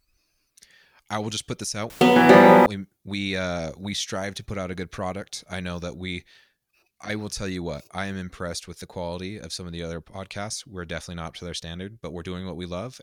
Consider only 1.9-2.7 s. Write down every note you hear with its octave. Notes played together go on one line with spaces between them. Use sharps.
F#3 B3
E3
F3 G3
F#3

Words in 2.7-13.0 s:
We we uh, we strive to put out a good product. I know that we. I will tell you what. I am impressed with the quality of some of the other podcasts. We're definitely not up to their standard, but we're doing what we love.